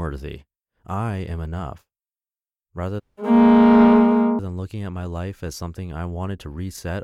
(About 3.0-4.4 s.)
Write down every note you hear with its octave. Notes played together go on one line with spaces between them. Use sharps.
G#3 A#3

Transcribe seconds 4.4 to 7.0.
than looking at my life as something I wanted to reset